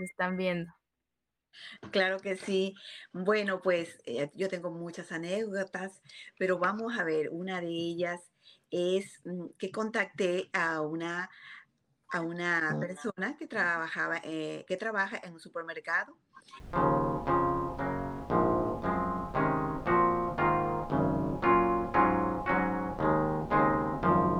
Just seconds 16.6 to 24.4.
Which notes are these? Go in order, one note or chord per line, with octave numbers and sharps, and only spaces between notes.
D#2 C#3 F3
F2 C#3 F3
F#2 C#3 F#3 A#3
A#1 G#2 F3
F#2 F3 G#3 C4
C3 D#3 G#3 C#4
A#2 F3 C4 F#4
G#2 D#3 A#3 F4
G#1 F#2 C#3
A#2 F#3 C#4 F4
G#2 F#3 C#4 F4
G#2 F#3 C#4 F#4
D#2 D#3 G#3
D#2 C#3 G#3 C4 D#4
G#1 F#2 C#3 F3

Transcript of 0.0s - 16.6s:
están viendo. Claro que sí. Bueno, pues eh, yo tengo muchas anécdotas, pero vamos a ver, una de ellas es mm, que contacté a una a una persona que trabajaba, eh, que trabaja en un supermercado.